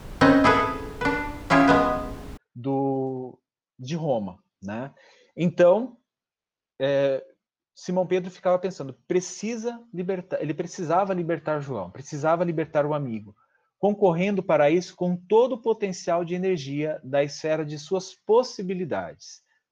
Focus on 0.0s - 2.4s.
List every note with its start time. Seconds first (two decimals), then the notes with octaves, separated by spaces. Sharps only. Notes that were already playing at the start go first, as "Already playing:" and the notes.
0.21 C4 C#4 D#4 B4 D#5
0.44 E4 G#4 A4 B4
1.01 D4 B4
1.50 C#4 E4 F4 G4 G#4
1.68 G#3 B3 B4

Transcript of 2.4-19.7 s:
do, de Roma, né? Então, é, Simão Pedro ficava pensando, precisa libertar, ele precisava libertar João, precisava libertar o amigo, concorrendo para isso com todo o potencial de energia da esfera de suas possibilidades.